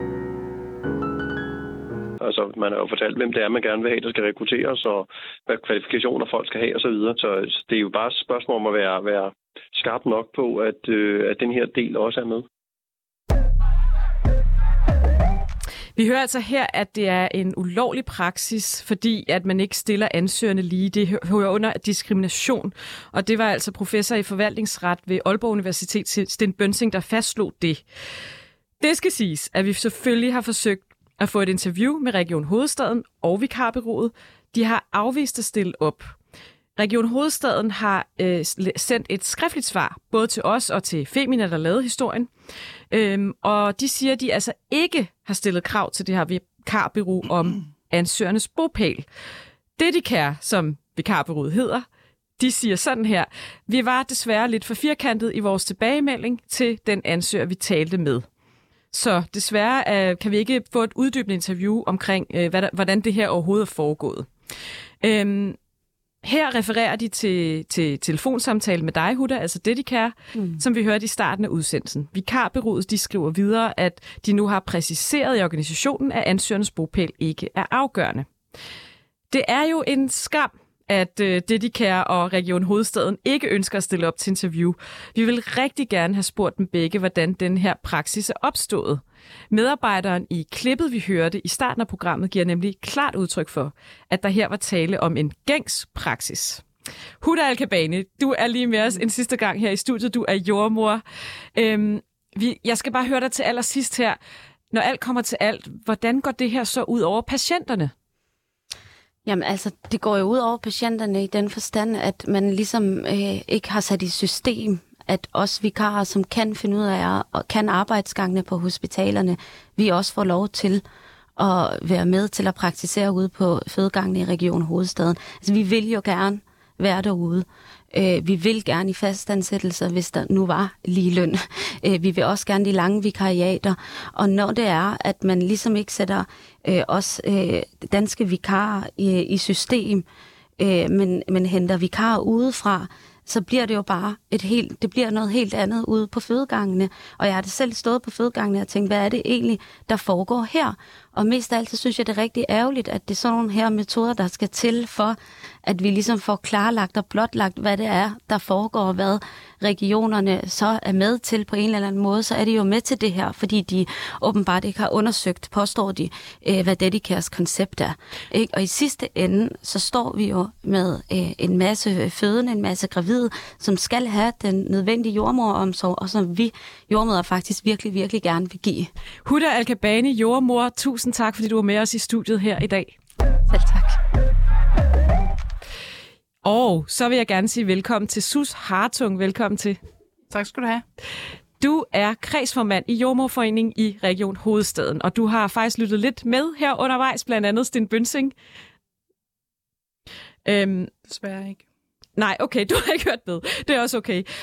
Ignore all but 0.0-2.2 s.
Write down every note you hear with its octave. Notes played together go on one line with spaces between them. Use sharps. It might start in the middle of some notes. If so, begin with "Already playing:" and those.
Already playing: C#2 B2 F#3 A#6
D#2 C#3 E3 G#3 F#6
E6
F#6
F#6
G#6
A#2 G#3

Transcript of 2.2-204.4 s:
Altså man har jo fortalt, hvem det er, man gerne vil have, der skal rekrutteres, og hvad kvalifikationer folk skal have osv. Så, videre. så det er jo bare et spørgsmål om at være, være skarp nok på, at, øh, at den her del også er med. Vi hører altså her, at det er en ulovlig praksis, fordi at man ikke stiller ansøgerne lige. Det hører under diskrimination, og det var altså professor i forvaltningsret ved Aalborg Universitet, Sten Bønsing, der fastslog det. Det skal siges, at vi selvfølgelig har forsøgt at få et interview med Region Hovedstaden og Vikarbyrået. De har afvist at stille op. Region Hovedstaden har øh, sendt et skriftligt svar, både til os og til Femina, der lavede historien. Øhm, og de siger, at de altså ikke har stillet krav til det her vikarbyrå om ansøgernes bopæl. Det de kan, som vikarbyrået hedder, de siger sådan her, vi var desværre lidt for firkantet i vores tilbagemelding til den ansøger, vi talte med. Så desværre øh, kan vi ikke få et uddybende interview omkring, øh, hvad der, hvordan det her overhovedet er foregået. Øhm, her refererer de til, til telefonsamtale med dig, Huda, altså Dedicare, mm. som vi hørte i starten af udsendelsen. Vikarbyrået de skriver videre, at de nu har præciseret i organisationen, at ansøgernes bopæl ikke er afgørende. Det er jo en skam, at øh, Dedicare og Region Hovedstaden ikke ønsker at stille op til interview. Vi vil rigtig gerne have spurgt dem begge, hvordan den her praksis er opstået. Medarbejderen i klippet, vi hørte i starten af programmet, giver nemlig klart udtryk for, at der her var tale om en gængs praksis. Huda Alkabane, du er lige med os en sidste gang her i studiet. Du er jordmor. Øhm, vi, jeg skal bare høre dig til allersidst her. Når alt kommer til alt, hvordan går det her så ud over patienterne? Jamen altså, det går jo ud over patienterne i den forstand, at man ligesom øh, ikke har sat i system, at os vikarer, som kan finde ud af og kan arbejdsgangene på hospitalerne, vi også får lov til at være med til at praktisere ude på fødegangene i Region Hovedstaden. Altså, vi vil jo gerne være derude. Øh, vi vil gerne i fastansættelser, hvis der nu var lige løn. Øh, vi vil også gerne de lange vikariater. Og når det er, at man ligesom ikke sætter øh, os øh, danske vikarer i, i system, øh, men, men henter vikarer udefra, så bliver det jo bare et helt, det bliver noget helt andet ude på fødegangene. Og jeg har det selv stået på fødegangene og tænkt, hvad er det egentlig, der foregår her? Og mest af alt, så synes jeg, det er rigtig ærgerligt, at det er sådan nogle her metoder, der skal til for, at vi ligesom får klarlagt og blotlagt, hvad det er, der foregår, og hvad regionerne så er med til på en eller anden måde, så er de jo med til det her, fordi de åbenbart ikke har undersøgt, påstår de, øh, hvad Dedicares koncept er. Ikke? Og i sidste ende, så står vi jo med øh, en masse fødende, en masse gravide, som skal have den nødvendige jordmoromsorg, og som vi jordmøder faktisk virkelig, virkelig gerne vil give. Huda Alkabani, jordmor, tusind tak, fordi du var med os i studiet her i dag. Selv tak. Og så vil jeg gerne sige velkommen til Sus Hartung. Velkommen til. Tak skal du have. Du er kredsformand i Jordmorforeningen i Region Hovedstaden, og du har faktisk lyttet lidt med her undervejs, blandt andet Sten Bønsing. Øhm, Desværre ikke. Nej, okay, du har ikke hørt med. Det er også okay.